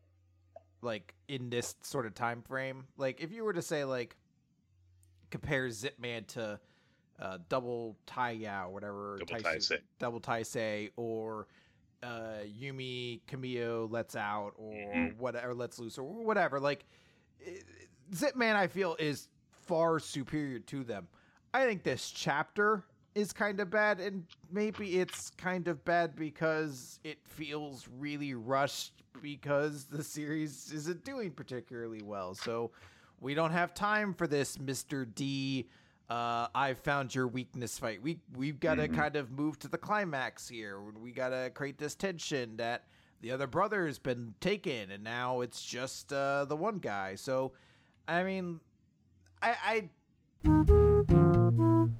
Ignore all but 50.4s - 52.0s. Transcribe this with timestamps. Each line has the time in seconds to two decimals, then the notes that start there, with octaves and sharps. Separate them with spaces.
50.44 D#2 G#2 D#4
50.68 D#2 A2 G#4
51.09 F#2 D#3 F3
51.34 A#2
51.57 E4